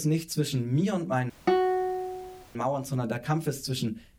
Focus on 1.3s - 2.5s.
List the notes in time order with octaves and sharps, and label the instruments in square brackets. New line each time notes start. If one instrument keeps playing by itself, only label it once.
[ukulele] F#4